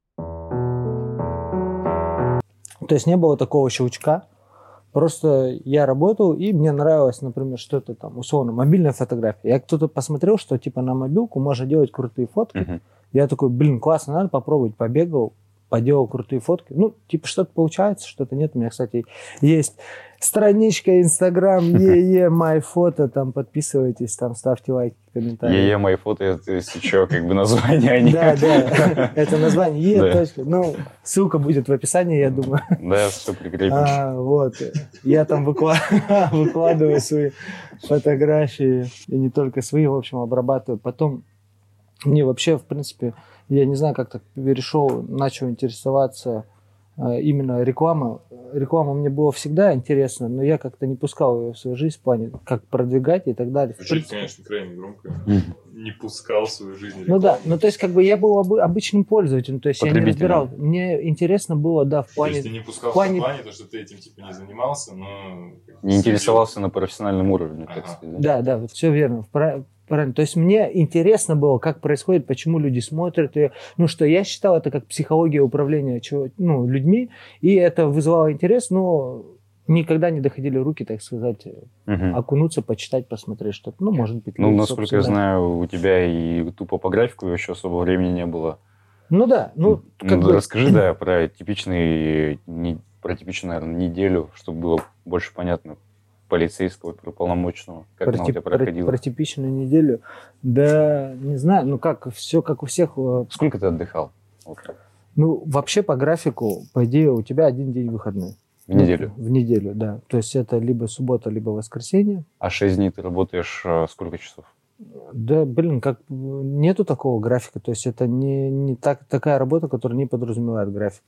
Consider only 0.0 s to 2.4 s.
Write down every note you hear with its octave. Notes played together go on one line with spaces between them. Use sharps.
E2
B2
A3
E2
F#3
E2
B2